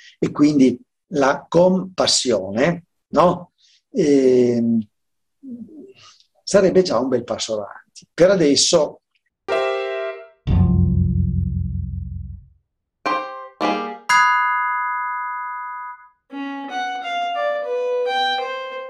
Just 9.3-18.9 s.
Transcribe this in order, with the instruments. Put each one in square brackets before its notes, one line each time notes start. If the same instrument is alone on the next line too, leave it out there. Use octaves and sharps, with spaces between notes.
[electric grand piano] G4 A#4 C5 E5
[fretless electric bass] F1 C2 F#2 F3
[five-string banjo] G4 C5 G5
G3 A#3 G4 G#4
[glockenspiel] B5 D#6 F#6 G#6 C7
[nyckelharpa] C#4
F#5
F5
D5
B4
G5
C5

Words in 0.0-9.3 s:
e quindi la compassione, no? e, sarebbe già un bel passo avanti. Per adesso